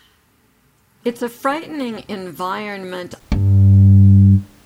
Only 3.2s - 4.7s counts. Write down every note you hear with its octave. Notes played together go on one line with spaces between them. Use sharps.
G2